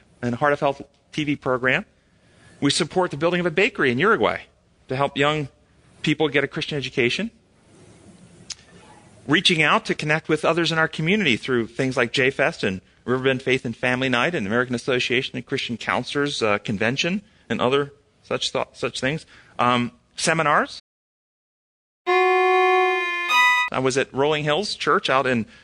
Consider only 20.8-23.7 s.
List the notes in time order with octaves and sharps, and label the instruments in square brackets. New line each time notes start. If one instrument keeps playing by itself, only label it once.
[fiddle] F4 [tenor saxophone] F#4
[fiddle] B5 D#6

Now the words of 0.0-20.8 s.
and Heart of Health TV program. We support the building of a bakery in Uruguay to help young people get a Christian education. Reaching out to connect with others in our community through things like JFest and Riverbend Faith and Family Night and American Association of Christian Counselors uh, Convention and other such such things. Um, seminars.